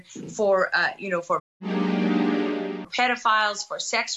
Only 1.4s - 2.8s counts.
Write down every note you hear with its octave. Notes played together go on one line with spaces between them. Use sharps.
F#3 G#3 A#3 D4 D#4 G4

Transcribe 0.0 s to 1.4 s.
for, uh, you know, for